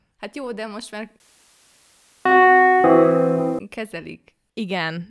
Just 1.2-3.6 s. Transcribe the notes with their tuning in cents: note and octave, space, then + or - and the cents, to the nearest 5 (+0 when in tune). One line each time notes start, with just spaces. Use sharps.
C4 +0 F#4 +0
E3 +0 C4 +0 D#6 +0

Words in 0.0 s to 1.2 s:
Hát jó, de most már